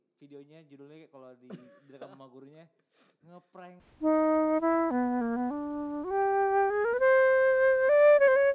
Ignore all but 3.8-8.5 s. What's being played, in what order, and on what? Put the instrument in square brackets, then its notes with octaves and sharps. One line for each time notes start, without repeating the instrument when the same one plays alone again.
[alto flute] D#4
E4
B3
A#3
B3
D4
F#4
G4
G#4
A#4
B4
C5
D5
C#5
C5
C#5